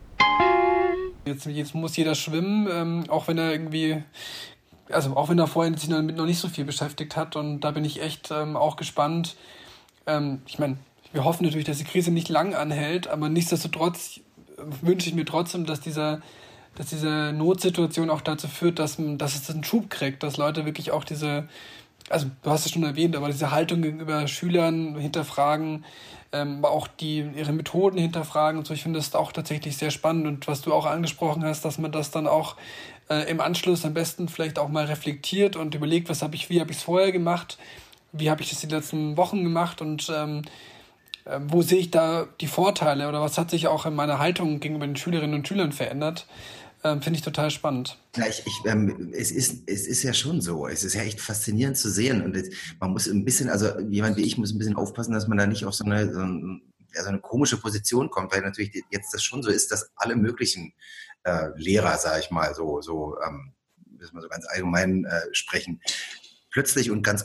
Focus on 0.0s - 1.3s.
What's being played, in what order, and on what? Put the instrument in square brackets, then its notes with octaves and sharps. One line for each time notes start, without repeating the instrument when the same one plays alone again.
[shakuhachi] G#5 [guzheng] C6
[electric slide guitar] F4 [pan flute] F#4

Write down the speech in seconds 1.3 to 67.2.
jetzt, jetzt muss jeder schwimmen, ähm, auch wenn er irgendwie also auch wenn er vorhin sich damit noch nicht so viel beschäftigt hat und da bin ich echt ähm, auch gespannt. Ähm, ich meine, wir hoffen natürlich, dass die Krise nicht lang anhält, aber nichtsdestotrotz äh, wünsche ich mir trotzdem, dass dieser dass diese Notsituation auch dazu führt, dass, dass es einen Schub kriegt, dass Leute wirklich auch diese, also du hast es schon erwähnt, aber diese Haltung gegenüber Schülern hinterfragen, ähm, auch die ihre Methoden hinterfragen und so. Ich finde das auch tatsächlich sehr spannend und was du auch angesprochen hast, dass man das dann auch äh, im Anschluss am besten vielleicht auch mal reflektiert und überlegt, was habe ich, wie habe ich es vorher gemacht, wie habe ich das die letzten Wochen gemacht und ähm, äh, wo sehe ich da die Vorteile oder was hat sich auch in meiner Haltung gegenüber den Schülerinnen und Schülern verändert? Ähm, Finde ich total spannend. Ja, ich, ich, ähm, es, ist, es ist ja schon so. Es ist ja echt faszinierend zu sehen. Und es, man muss ein bisschen, also jemand wie ich muss ein bisschen aufpassen, dass man da nicht auf so eine, so, ein, ja, so eine komische Position kommt, weil natürlich jetzt das schon so ist, dass alle möglichen äh, Lehrer, sage ich mal, so, so, ähm, müssen wir so ganz allgemein äh, sprechen, plötzlich und ganz